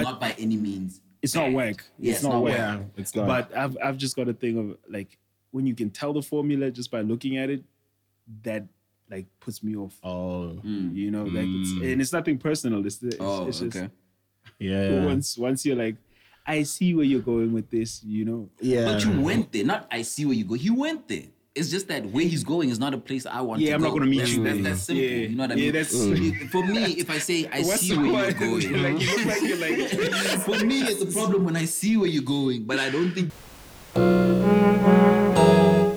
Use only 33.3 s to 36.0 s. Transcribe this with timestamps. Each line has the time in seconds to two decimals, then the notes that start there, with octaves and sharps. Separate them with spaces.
33.96 B1 F4
34.41 G#3
34.83 F#3 G#3
35.36 F#2 E3 G#4 A#5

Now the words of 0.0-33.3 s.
Not by any means. It's not bad. whack. Yeah, it's, not whack. Yeah, it's not. But I've I've just got a thing of like when you can tell the formula just by looking at it, that like puts me off. oh, You know, like it's and it's nothing personal. It's, it's, Oh, it's just okay. yeah, once once you're like, I see where you're going with this. You know, yeah. But you went there. Not I see where you go. He went there. It's just that where he's going is not a place I want Yeah, to Yeah, I'm go. not gonna meet that's, you That's, that's simple. Yeah. You know what I mean? Yeah, that's- mm. It- For me, if I say I What's see where point? you're going, like you look like you're like. For me, it's a problem when I see where you're going, but I don't think